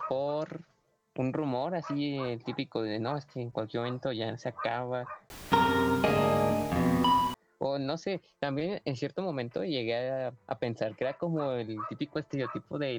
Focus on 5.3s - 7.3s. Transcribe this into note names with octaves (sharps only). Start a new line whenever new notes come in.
F#2 C3 A#4 A#5
D2 G#2 A#3 D4 G#4 D#5
F2 B2
B5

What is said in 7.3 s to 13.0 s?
O no sé, también en cierto momento llegué a, pensar que era como el típico estereotipo de